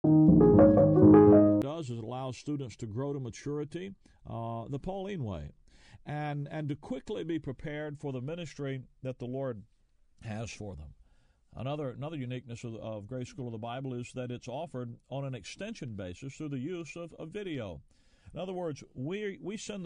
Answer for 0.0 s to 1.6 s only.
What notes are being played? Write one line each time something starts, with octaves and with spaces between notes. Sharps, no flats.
D#3 D#4
A#1
G#4
G#2
C#5
D#3 C#5
F#4
G#2
G#4
G#2
D#5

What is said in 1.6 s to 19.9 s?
does is it allows students to grow to maturity uh, the Pauline way and, and to quickly be prepared for the ministry that the Lord has for them. Another, another uniqueness of, of Grace School of the Bible is that it's offered on an extension basis through the use of, of video. In other words, we, we send